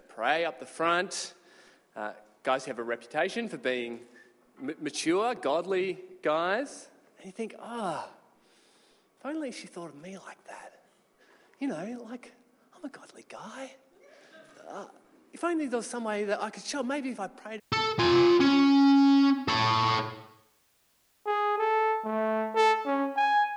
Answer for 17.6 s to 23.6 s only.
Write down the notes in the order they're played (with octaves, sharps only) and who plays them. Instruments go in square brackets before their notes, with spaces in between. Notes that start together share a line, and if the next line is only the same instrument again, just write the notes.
[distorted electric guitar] A4
F4 G#5
C#4
A4 C#5
[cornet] G#4
A4
A3
A4
C#4
G#5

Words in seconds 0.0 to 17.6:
pray up the front, uh, guys who have a reputation for being mature, godly guys. And you think, ah, oh, if only she thought of me like that. You know, like, I'm a godly guy. Uh, if only there was some way that I could show, maybe if I prayed